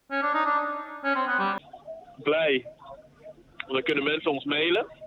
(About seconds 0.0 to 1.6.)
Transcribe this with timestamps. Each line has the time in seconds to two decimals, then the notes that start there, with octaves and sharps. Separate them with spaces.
0.11 C#4
0.22 D4
0.34 D#4
0.45 D4
1.04 C#4
1.15 C4
1.27 B3
1.39 G3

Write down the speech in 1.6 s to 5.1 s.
Blij. Want dan kunnen mensen ons mailen,